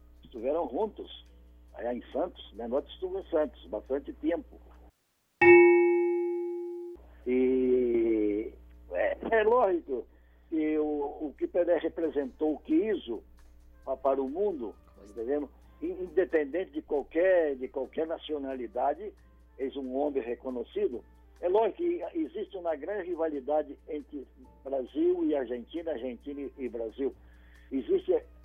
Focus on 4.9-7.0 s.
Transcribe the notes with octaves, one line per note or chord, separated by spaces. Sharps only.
F4 G#5 A#6 C#7 E7